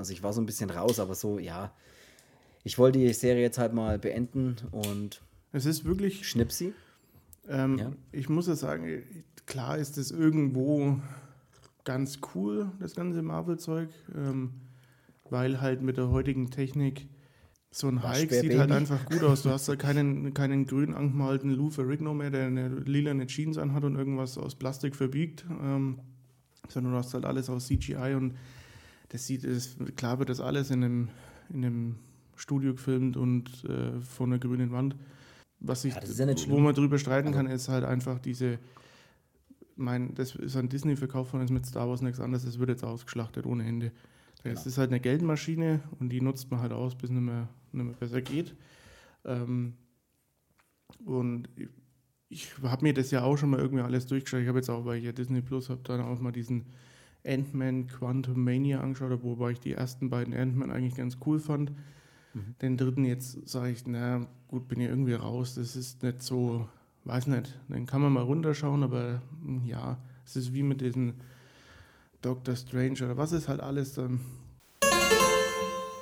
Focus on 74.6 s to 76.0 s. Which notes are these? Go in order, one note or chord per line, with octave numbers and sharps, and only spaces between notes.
C#5
F4
F5
A4
C5